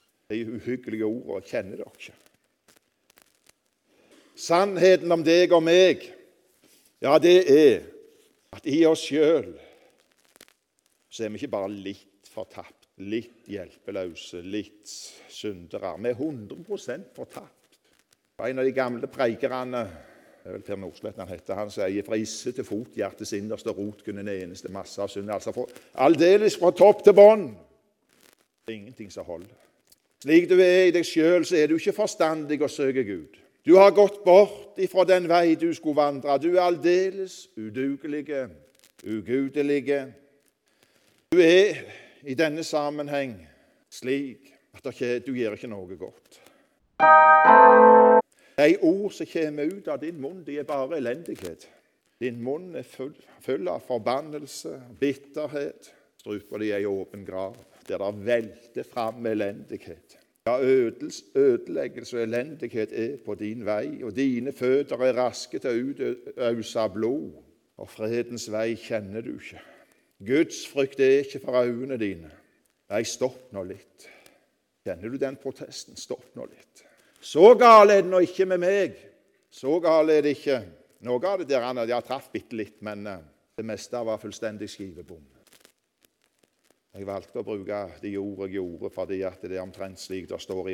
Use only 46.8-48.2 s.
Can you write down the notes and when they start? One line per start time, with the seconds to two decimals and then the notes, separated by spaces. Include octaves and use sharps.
47.00 D#4 G5
47.45 A3 C4 A4 B4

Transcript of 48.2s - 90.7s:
De ord som kommer ut av din munn, de er bare elendighet. Din munn er full, full av forbannelse, bitterhet. Strupa di er ei åpen grav der det velter fram elendighet. Ja, ødeleggelse og elendighet er på din vei, og dine føtter er raske til å utøse blod. Og fredens vei kjenner du ikke. Guds frykt er ikke for øynene dine. Nei, stopp nå litt. Kjenner du den protesten? Stopp nå litt. Så galt er det nå ikke med meg. Så galt er det ikke. Noe av det der han jeg traff bitte litt, men eh, det meste var fullstendig skivebom. Jeg valgte å bruke de ord jeg gjorde, fordi det er omtrent slik det står